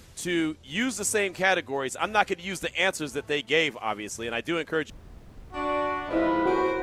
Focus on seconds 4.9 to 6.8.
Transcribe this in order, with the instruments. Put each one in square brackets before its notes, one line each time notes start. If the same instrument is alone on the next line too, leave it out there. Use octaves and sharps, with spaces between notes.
[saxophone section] D4 [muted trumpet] F#4
[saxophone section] D#2 F3 G#3 [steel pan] E4 D#5 [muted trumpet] B4
[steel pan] F#4 [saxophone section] A#4 C5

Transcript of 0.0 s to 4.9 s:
to use the same categories. I'm not going to use the answers that they gave, obviously, and I do encourage